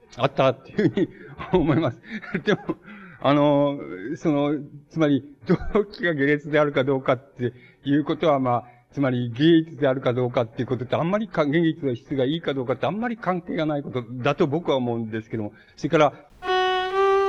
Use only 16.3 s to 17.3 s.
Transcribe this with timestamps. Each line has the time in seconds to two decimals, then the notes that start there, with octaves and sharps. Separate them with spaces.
16.44 F#4
16.93 G4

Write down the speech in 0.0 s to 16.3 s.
あったっていうふうに思います。でも、あの、その、つまり、動機が下劣であるかどうかっていうことは、まあ、つまり芸術であるかどうかっていうことってあんまり芸術の質がいいかどうかってあんまり関係がないことだと僕は思うんですけども、それから、